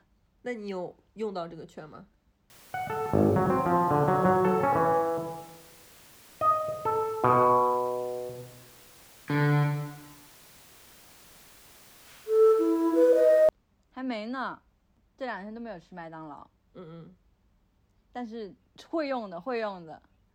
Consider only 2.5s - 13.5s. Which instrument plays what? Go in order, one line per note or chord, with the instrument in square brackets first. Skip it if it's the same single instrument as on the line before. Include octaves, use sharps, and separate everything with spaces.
[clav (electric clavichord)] F#5
A4
G#1
F#3
C4
F3
D3
F#3
F#3
A4
C#4
E3
D#5
A4
B2
[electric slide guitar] D3
[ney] A4
E4
B4
D#5